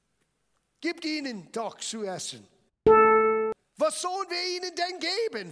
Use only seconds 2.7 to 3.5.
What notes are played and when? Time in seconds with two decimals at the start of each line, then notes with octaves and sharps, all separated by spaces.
2.87 A4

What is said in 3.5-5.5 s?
Was sollen wir ihnen denn geben?